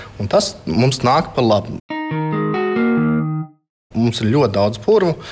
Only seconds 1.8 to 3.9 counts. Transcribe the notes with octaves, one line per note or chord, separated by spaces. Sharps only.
D#4
D#3
G#3
F#4
A#3
D#3